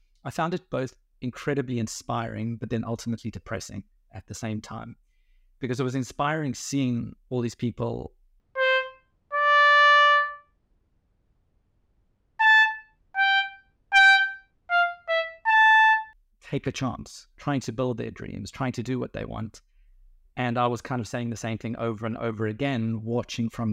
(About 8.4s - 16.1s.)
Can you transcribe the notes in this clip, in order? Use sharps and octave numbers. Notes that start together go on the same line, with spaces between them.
C5
D5
A5
G5
G5
F5
E5
A5